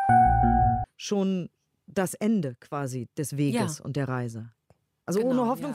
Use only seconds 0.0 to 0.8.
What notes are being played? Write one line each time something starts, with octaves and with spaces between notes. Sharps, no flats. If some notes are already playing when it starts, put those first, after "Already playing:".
Already playing: G5
A#2 F#5
A#1
A#2
G1